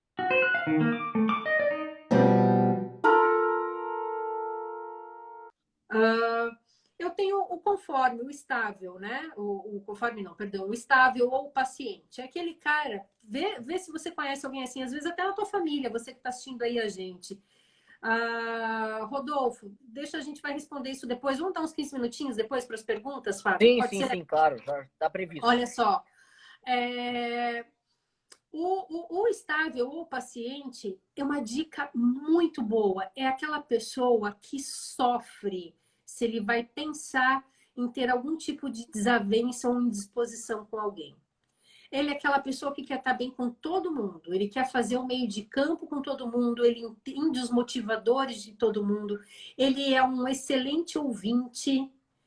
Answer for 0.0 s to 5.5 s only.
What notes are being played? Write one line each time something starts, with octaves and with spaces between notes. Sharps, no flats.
F#4
C5
F#6
F5
D#3
A#3
D6
A3
D6
D#5
D5
D#4
B2 F3 G3 B3 C4
F4 A4 A#4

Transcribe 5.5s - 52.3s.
Uh, eu tenho o conforme, o estável, né? O, o, conforme não, perdão, o estável ou o paciente. É aquele cara, vê, vê se você conhece alguém assim, às vezes até na tua família, você que está assistindo aí a gente. Ah, Rodolfo, deixa a gente vai responder isso depois. Vamos dar uns 15 minutinhos depois para as perguntas, Fábio? Sim, Pode sim, ser? sim, claro, já está previsto. Olha só. É... O, o, o, estável ou o paciente é uma dica muito boa. É aquela pessoa que sofre se ele vai pensar em ter algum tipo de desavença ou indisposição com alguém. Ele é aquela pessoa que quer estar bem com todo mundo, ele quer fazer o meio de campo com todo mundo, ele entende os motivadores de todo mundo, ele é um excelente ouvinte,